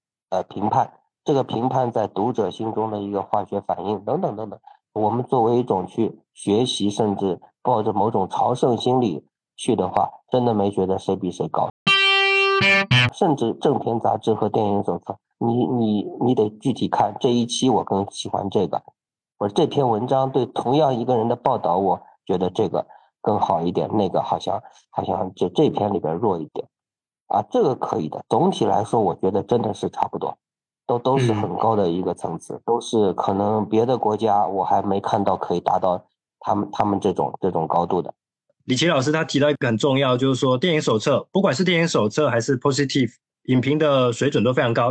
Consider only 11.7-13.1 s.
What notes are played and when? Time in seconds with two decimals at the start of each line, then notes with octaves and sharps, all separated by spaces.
11.87 G4
12.61 G3
12.91 B2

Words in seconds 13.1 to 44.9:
甚至正片杂志和电影手册，你你你得具体看这一期，我更喜欢这个，我这篇文章对同样一个人的报道，我觉得这个。更好一点，那个好像好像就这篇里边弱一点，啊，这个可以的。总体来说，我觉得真的是差不多，都都是很高的一个层次，都是可能别的国家我还没看到可以达到他们他们这种这种高度的。李琦老师他提到一个很重要，就是说电影手册，不管是电影手册还是 Positive 影评的水准都非常高。